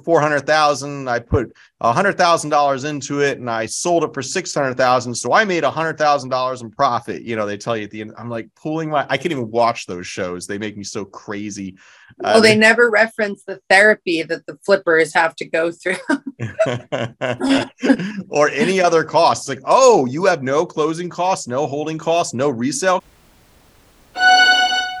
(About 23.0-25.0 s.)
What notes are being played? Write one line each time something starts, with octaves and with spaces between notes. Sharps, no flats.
F#5 F#6